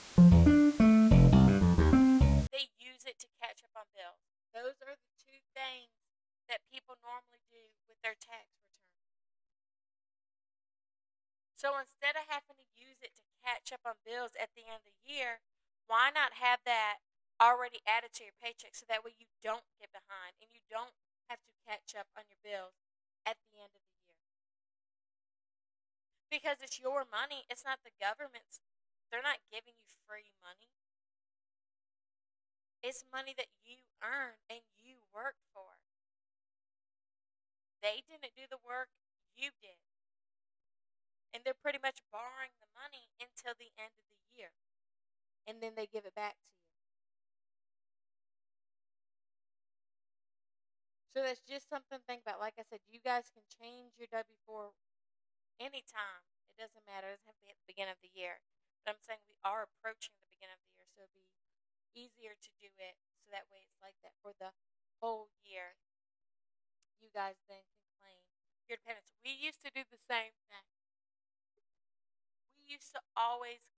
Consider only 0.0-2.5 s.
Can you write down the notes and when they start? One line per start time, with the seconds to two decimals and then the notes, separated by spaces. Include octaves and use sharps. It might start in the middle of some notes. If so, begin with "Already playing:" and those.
0.18 F3
0.31 E2
0.46 D4
0.80 A3
1.11 F1
1.32 C2
1.47 G2
1.61 F2
1.78 D#2
1.93 C4
2.20 C#2